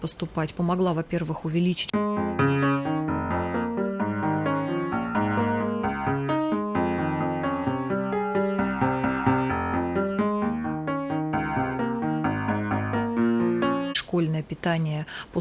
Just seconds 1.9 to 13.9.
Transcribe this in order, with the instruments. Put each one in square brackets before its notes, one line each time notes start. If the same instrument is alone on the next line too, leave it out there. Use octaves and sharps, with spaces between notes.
[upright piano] G#3
F2
C#3
C#4
D#3
F1
F2
A#3
G3
G#2
D#3
C#4
F3
A#1
G#2
A#3
G#3
C#2
C#3
D#4
G#3
F2
D#3
F2
C#4
C3
G3
G#4
G3
C2
C3
C2
C3
F1
F2
G3
G#3
D#2
D#3
C#4
D#3
C#2
C3
A#3
D#3
G#1
G#2
G#1
A#3
A#2
F3
C#4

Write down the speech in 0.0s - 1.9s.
поступать, помогла, во-первых, увеличить